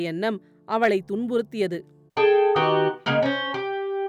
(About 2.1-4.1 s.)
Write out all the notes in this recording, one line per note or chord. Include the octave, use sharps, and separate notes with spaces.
G#4 A4 G5 A5
D#3 B3 F#4 G4
C#3 G#3 A#3 B3
C#4 C5
G4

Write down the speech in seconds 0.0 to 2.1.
எண்ணம் அவளை துன்புறுத்தியது.